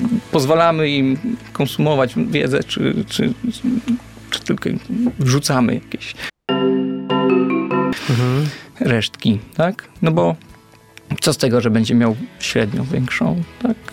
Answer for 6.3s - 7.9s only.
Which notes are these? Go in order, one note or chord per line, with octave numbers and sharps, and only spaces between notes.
D3 G3 C4 G4
D3 G3 C4 G4
F#4
E4
D3 G3 C4 F#4